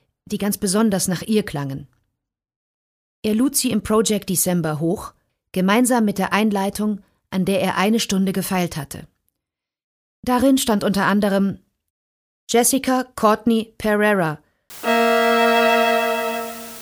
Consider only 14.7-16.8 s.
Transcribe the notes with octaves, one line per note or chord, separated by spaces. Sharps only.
A#3 E5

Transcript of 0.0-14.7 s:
die ganz besonders nach ihr klangen. Er lud sie im Project December hoch, gemeinsam mit der Einleitung, an der er eine Stunde gefeilt hatte. Darin stand unter anderem Jessica Courtney Pereira